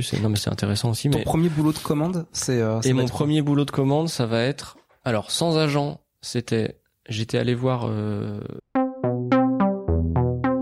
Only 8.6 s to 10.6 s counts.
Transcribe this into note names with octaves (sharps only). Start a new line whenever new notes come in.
C4
B2
C4
G3
E2
B2
C4